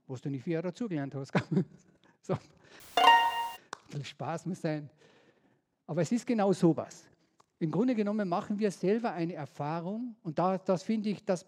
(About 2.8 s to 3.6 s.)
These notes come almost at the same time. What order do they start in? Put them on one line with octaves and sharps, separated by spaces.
F5 F#5 C6 A#5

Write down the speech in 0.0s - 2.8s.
was du nicht vier Jahre dazugelernt hast. so,